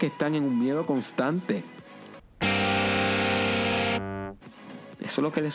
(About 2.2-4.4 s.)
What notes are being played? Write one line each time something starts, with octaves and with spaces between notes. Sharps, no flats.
G2 A#3 C4